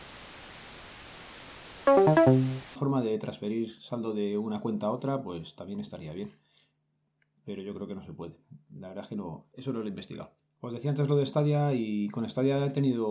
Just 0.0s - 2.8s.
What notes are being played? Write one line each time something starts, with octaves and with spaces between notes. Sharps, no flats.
C#4
G3
D#3
E4
C3